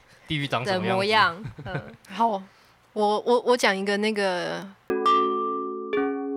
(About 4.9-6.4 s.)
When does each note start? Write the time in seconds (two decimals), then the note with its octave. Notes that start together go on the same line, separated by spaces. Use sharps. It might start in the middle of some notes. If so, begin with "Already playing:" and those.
Already playing: A3 C#4 F#4 A4
5.06 D6
5.93 C#4 G#4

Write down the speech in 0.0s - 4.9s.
地狱长什么样模样。嗯，好。我我我讲一个那个，